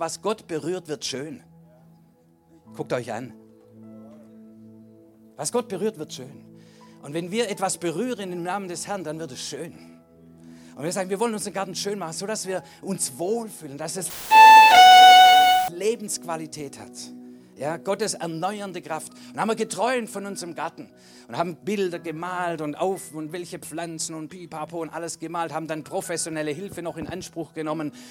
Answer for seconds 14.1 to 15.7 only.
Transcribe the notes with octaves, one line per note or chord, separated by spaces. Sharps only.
A5
F#5